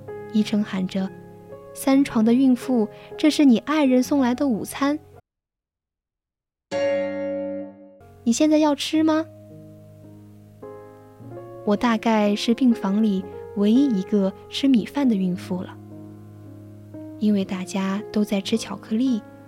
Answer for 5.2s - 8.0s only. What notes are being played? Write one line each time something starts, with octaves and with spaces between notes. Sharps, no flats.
G2 D4 C#5 D#5 F5